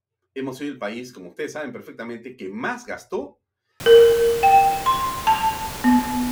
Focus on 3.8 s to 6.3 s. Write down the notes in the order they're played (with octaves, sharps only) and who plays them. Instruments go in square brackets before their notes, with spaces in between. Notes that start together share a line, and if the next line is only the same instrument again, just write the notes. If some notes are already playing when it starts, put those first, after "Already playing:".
[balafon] A#4
G5
C6
A5
B3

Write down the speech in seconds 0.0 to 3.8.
Hemos sido el país, como ustedes saben perfectamente, que más gastó